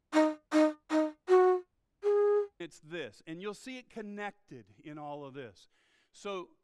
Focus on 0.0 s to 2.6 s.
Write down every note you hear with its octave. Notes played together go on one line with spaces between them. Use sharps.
D#4
D#4
D#4
F#4
G#4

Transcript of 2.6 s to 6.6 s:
it's this. And you'll see it connected in all of this. So,